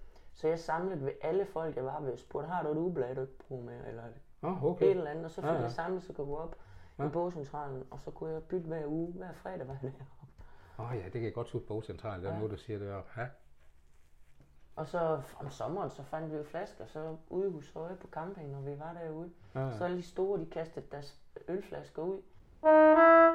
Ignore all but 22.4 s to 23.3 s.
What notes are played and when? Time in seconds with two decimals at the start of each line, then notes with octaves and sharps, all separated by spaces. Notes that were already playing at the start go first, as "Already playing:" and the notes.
22.65 D#4
22.95 E4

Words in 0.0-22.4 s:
Så jeg samlede ved alle folk, jeg var ved, og spurgte, har du et ugeblad, du ikke bruger med, eller oh, okay. et eller andet. Og så fik ja, ja. jeg samlet, så kunne gå op ja. i bogcentralen, og så kunne jeg bytte hver uge, hver fredag var jeg deroppe. Åh oh, ja, det kan jeg godt huske bogcentralen, der ja. er noget, der siger det op. Ja. Og så om sommeren, så fandt vi jo flasker, så ude hos Høje på camping, når vi var derude. Ja, ja. Så de store, de kastede deres ølflasker ud.